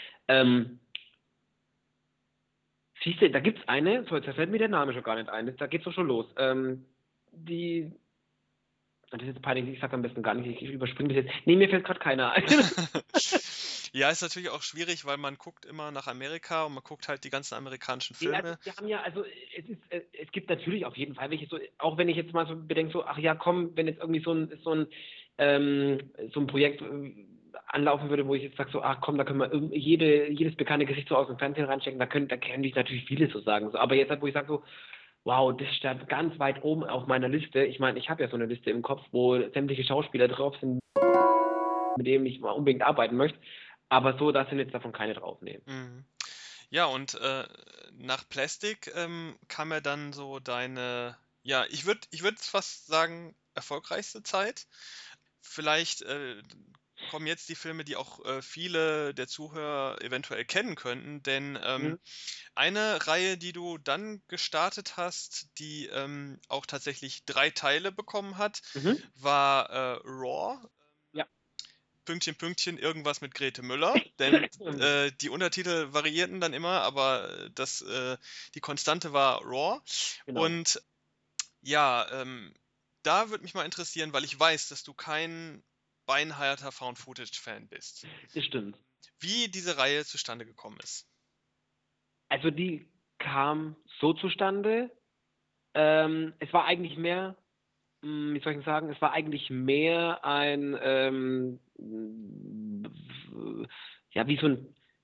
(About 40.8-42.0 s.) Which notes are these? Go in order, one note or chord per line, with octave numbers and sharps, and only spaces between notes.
C#5
F4
B4
F#4
E4